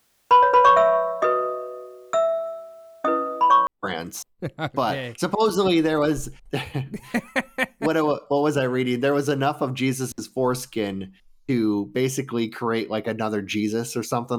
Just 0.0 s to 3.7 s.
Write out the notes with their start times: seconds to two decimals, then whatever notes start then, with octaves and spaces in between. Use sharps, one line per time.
0.31 B4 B5
0.43 C#5
0.53 B4 B5
0.65 C#5 C#6
0.76 E5 E6
1.22 F#4 B4 D#5 D#6
2.13 E5 E6
3.04 C#4 E4 B4 D#5 D#6
3.41 B5
3.50 C#5 C#6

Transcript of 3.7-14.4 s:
France, but supposedly there was what what was I reading? There was enough of Jesus's foreskin to basically create like another Jesus or something